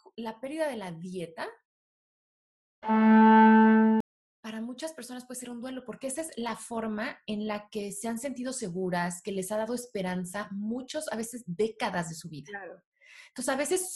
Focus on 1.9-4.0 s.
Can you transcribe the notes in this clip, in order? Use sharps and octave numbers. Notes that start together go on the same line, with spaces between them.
A3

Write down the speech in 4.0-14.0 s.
Para muchas personas puede ser un duelo, porque esa es la forma en la que se han sentido seguras, que les ha dado esperanza muchos, a veces décadas de su vida. Entonces, a veces